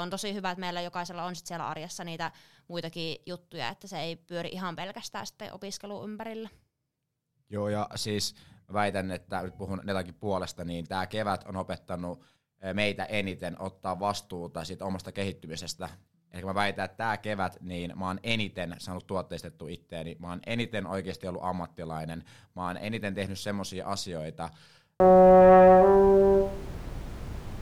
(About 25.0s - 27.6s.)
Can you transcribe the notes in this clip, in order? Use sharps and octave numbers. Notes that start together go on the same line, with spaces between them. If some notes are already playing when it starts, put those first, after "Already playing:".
Already playing: F#3
G3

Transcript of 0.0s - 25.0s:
on tosi hyvä, että meillä jokaisella on siellä arjessa niitä muitakin juttuja, että se ei pyöri ihan pelkästään sitten opiskelu ympärillä. Joo, ja siis väitän, että nyt puhun neljäkin puolesta, niin tämä kevät on opettanut meitä eniten ottaa vastuuta siitä omasta kehittymisestä. Eli mä väitän, että tämä kevät, niin mä oon eniten saanut tuotteistettu itteeni, mä oon eniten oikeasti ollut ammattilainen, mä oon eniten tehnyt semmoisia asioita,